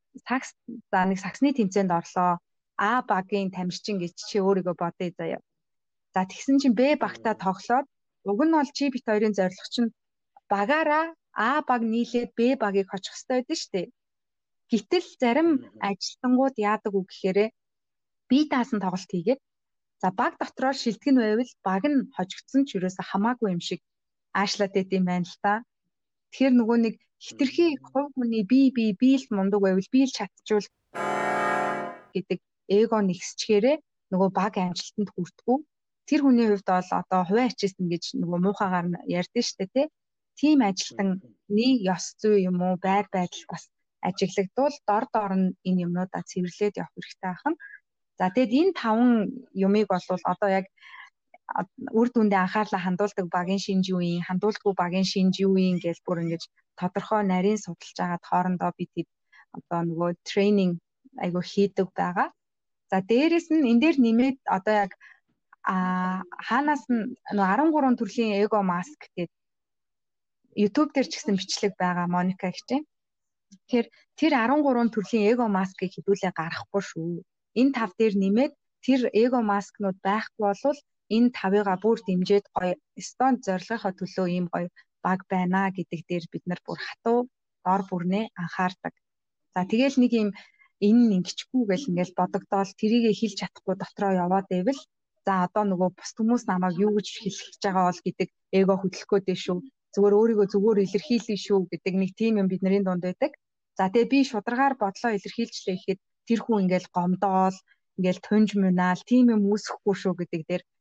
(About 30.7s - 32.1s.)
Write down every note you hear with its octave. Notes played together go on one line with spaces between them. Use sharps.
B2 D3 F3 G#3 E4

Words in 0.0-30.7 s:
сакс за нэг саксны тэмцээнд орлоо. А багийн тамирчин гэж чи өөрийгөө бодъё заяа. За тэгсэн чинь Б багтаа тоглоод уг нь бол чи бит хоёрын зорилго чинь багаараа А баг нийлээд Б багийг хочих хэрэгтэй байдаг шүү дээ. Гэтэл зарим ажилтнууд яадаг үг гэхээр би даасан тоглолт хийгээд за баг дотроо шилдэг нь байвал баг нь хожигдсон ч юуроос хамаагүй юм шиг аашлаад байт юм байна л та. Тэгэхээр нөгөө нэг хитрхи хувь хүний би би би л мундаг байвал би л чадчихвал